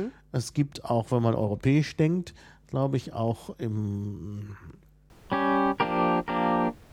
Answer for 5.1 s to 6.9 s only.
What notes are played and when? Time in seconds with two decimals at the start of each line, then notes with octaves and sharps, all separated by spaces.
5.32 G3 C#4 G4
5.80 F3 A#3 D4 G4 A#4
6.28 F3 A#3 D4 G4 A#4